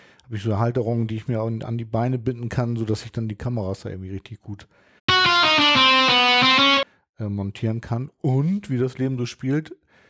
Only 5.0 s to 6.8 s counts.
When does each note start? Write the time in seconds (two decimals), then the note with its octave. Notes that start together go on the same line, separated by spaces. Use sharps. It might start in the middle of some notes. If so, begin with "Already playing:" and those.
5.09 F#4
5.26 F4
5.43 D#4
5.59 D4
5.76 C4
6.09 B3
6.43 C4
6.59 C#4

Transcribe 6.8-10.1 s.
äh, montieren kann. Und wie das Leben so spielt,